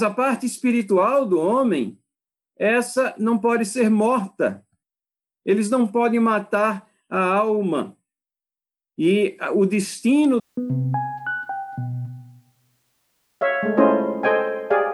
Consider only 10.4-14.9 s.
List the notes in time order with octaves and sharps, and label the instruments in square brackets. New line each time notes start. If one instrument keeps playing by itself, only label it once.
[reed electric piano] B3
C3
G#5
F#6
G5
B2
[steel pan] C#5 E5 F5
G#3 A3
A3 C#4 E4 F4 C5 D#5
A4 C5 D#5 G5 G#5
G4 G#4 D5 F5 G#5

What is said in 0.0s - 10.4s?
a parte espiritual do homem, essa não pode ser morta. Eles não podem matar a alma. E o destino